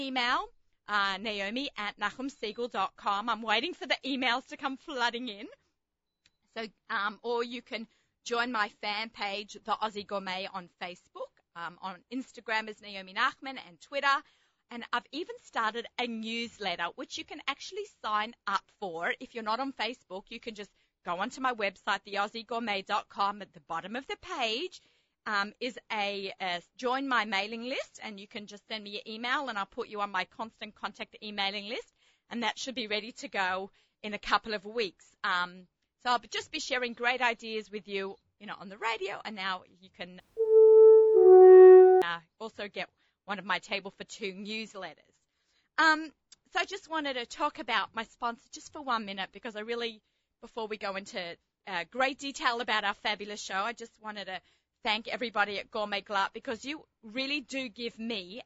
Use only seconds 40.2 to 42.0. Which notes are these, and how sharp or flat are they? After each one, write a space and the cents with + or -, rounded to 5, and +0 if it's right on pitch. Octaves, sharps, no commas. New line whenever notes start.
A4 +0
F#4 +5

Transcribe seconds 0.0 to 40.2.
email, uh, naomi at nachumsegal.com. I'm waiting for the emails to come flooding in. So, um, or you can join my fan page, The Aussie Gourmet, on Facebook. Um, on Instagram is Naomi Nachman and Twitter. And I've even started a newsletter, which you can actually sign up for. If you're not on Facebook, you can just go onto my website, theaussiegourmet.com. At the bottom of the page um, is a, a, join my mailing list, and you can just send me your email, and I'll put you on my constant contact emailing list, and that should be ready to go in a couple of weeks. Um, so I'll just be sharing great ideas with you, you know, on the radio, and now you can